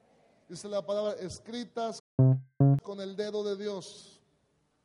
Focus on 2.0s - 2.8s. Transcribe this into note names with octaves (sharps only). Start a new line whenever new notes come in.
C3
C#3